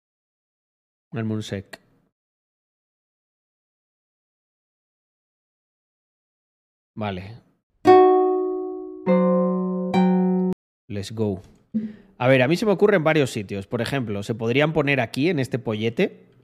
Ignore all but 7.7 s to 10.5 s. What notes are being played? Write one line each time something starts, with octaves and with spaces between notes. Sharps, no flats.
D#4 F#4
F#3 C5 D5
F#3 G5